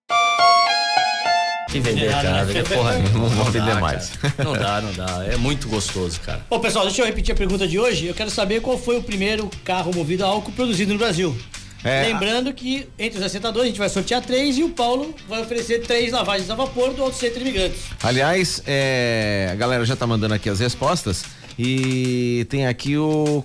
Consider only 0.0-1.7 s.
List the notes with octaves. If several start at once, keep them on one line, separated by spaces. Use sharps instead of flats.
F5 D6
F5 C#6
G#5
F#5
F5 A5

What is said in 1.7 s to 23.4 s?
Que vender, É, cara, né? vender porra nenhuma. Não vou vender mais. cara. Não dá, não dá. É muito gostoso, cara. Bom, pessoal, deixa eu repetir a pergunta de hoje. Eu quero saber qual foi o primeiro carro movido a álcool produzido no Brasil. É. Lembrando que entre os assentadores a gente vai sortear três e o Paulo vai oferecer três lavagens a vapor do Auto Centro Imigrantes. Aliás, é, a galera já tá mandando aqui as respostas. E tem aqui o.